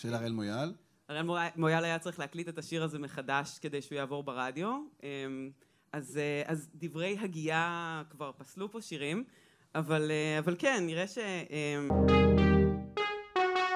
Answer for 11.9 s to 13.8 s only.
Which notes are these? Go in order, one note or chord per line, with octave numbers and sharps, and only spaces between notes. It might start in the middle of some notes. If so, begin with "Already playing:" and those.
Already playing: E2 C3 D#3 G3
G#4
G4
G#4
F#4
F#4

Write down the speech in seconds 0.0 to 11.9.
של הראל מויאל? הראל מויאל היה צריך להקליט את השיר הזה מחדש כדי שהוא יעבור ברדיו. אז, אז דברי הגייה כבר פסלו פה שירים, אבל, אבל כן, נראה ש...